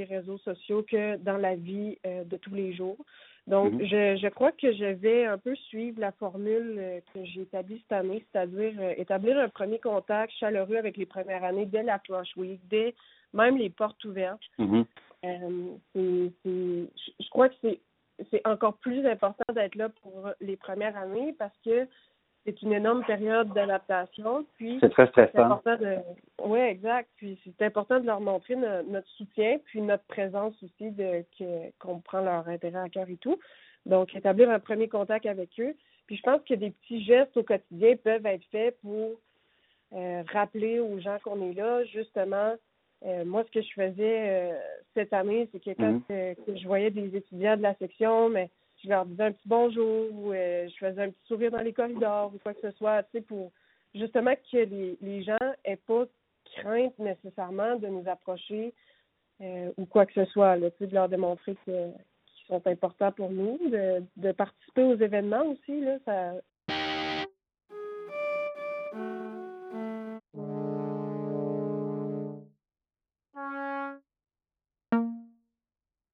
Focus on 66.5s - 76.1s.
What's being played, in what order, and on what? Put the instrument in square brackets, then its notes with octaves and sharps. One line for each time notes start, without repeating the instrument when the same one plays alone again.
[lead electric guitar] D#4 G4
[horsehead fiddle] G#4
D5
D5
A3 F#4
F#4
A3
[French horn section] D3 G#3
[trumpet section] C#4
[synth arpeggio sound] A#3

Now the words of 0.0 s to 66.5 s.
réseaux sociaux que dans la vie euh, de tous les jours. Donc, Mhm. je, je crois que je vais un peu suivre la formule que j'ai établie cette année, c'est-à-dire établir un premier contact chaleureux avec les premières années dès la Flash Week, dès même les portes ouvertes. Mhm. Je- je crois que c'est encore plus important d'être là pour les premières années parce que c'est une énorme période d'adaptation. Puis C'est très stressant. important de oui, exact. Puis c'est important de leur montrer no- notre soutien, puis notre présence aussi de qu'on prend leur intérêt à cœur et tout. Donc établir un premier contact avec eux. Puis je pense que des petits gestes au quotidien peuvent être faits pour euh, rappeler aux gens qu'on est là, justement. Euh, moi, ce que je faisais euh, cette année, c'est que quand que je voyais des étudiants de la section, mais je leur disais un petit bonjour ou euh, je faisais un petit sourire dans les corridors ou quoi que ce soit, tu sais, pour justement que les, les gens aient pas crainte nécessairement de nous approcher euh, ou quoi que ce soit, là, tu sais, de leur démontrer que qu'ils sont importants pour nous, de, de participer aux événements aussi, là, ça,